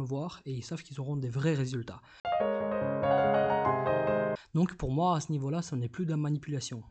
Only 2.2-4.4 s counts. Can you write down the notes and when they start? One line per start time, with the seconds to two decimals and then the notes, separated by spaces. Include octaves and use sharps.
2.25 F5
2.32 D#5
2.40 G#3 A#4 C#5
2.61 G#3
2.71 C5 D#5
2.81 C#3
3.02 C#3 C#5 F5
3.11 F#5
3.18 C#5 F5
3.24 G#3
3.34 D#5 F#5
3.44 G#3
3.50 F#5 A#5
3.65 C3 G#5 C6
3.86 D#3 C5 D#5
4.07 G#3 C5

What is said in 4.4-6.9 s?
Donc pour moi à ce niveau-là, ce n'est plus de la manipulation.